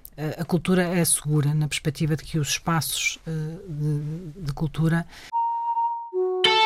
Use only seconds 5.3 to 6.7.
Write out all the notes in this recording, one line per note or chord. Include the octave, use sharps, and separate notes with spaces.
A#5
F#4
A4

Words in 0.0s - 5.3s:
a cultura é segura na perspectiva de que os espaços uh, de, de, cultura